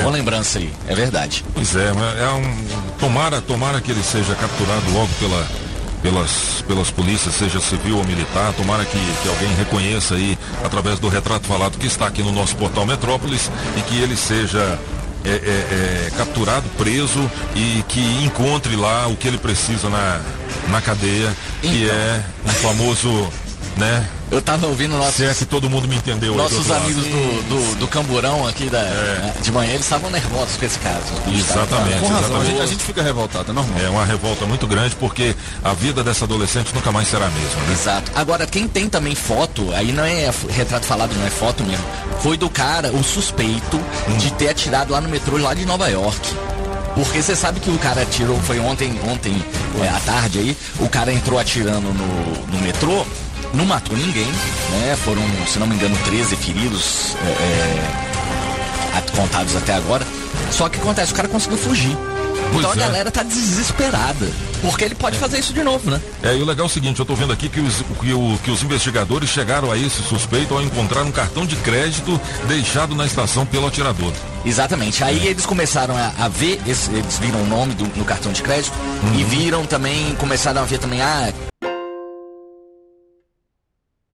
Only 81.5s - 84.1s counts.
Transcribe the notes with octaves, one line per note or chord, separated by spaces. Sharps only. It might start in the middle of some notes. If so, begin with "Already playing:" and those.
F4 C5 A#5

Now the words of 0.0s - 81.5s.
Boa lembrança aí, é verdade. Pois é, mas é um. Tomara, tomara que ele seja capturado logo pela, pelas, pelas polícias, seja civil ou militar. Tomara que, que alguém reconheça aí, através do retrato falado que está aqui no nosso portal Metrópolis, e que ele seja. é, é, é, capturado, preso e que encontre lá o que ele precisa na, na cadeia, que Então. é um famoso, né? Eu tava ouvindo nossos, Se é que todo mundo me entendeu nossos amigos do, do, do Camburão aqui da, de manhã, eles estavam nervosos com esse caso. Exatamente, Com razão, a exatamente. gente, a gente fica revoltado, é normal. É uma revolta muito grande porque a vida dessa adolescente nunca mais será a mesma, né? Exato. Agora, quem tem também foto, aí não é retrato falado, não é foto mesmo, foi do cara, o suspeito, de ter atirado lá no metrô lá de Nova York. Porque você sabe que o cara atirou, foi ontem, ontem é, à tarde aí, o cara entrou atirando no, no metrô, não matou ninguém, né? Foram, se não me engano, 13 feridos é, é, contados até agora. Só que acontece, o cara conseguiu fugir. Pois então a é. galera tá desesperada. Porque ele pode fazer isso de novo, né? É, e o legal é o seguinte, eu tô vendo aqui que os, que, o- que os investigadores chegaram a esse suspeito ao encontrar um cartão de crédito deixado na estação pelo atirador. Exatamente. Aí É. eles começaram a, a ver, esse- eles viram o nome do, no cartão de crédito Uhum. e viram também, começaram a ver também, ah,